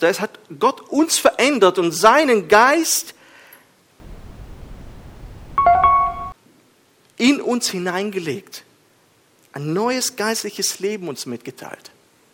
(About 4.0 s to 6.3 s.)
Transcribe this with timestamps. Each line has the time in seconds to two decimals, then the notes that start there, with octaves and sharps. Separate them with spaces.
5.58 C#6
5.66 F5
5.75 F#5
5.84 C#6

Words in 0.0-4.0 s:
Da hat Gott uns verändert und seinen Geist